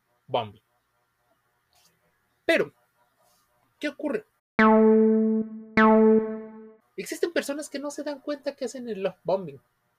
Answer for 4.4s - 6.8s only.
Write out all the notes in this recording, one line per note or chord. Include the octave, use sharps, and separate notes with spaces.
A3
A3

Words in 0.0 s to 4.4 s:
bombing. Pero, ¿qué ocurre?